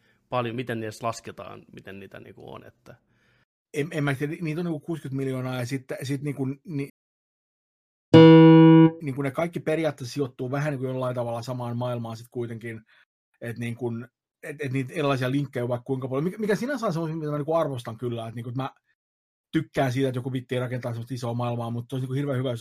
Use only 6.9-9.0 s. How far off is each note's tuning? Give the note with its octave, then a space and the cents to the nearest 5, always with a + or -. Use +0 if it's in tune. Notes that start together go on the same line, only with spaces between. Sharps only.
E3 -30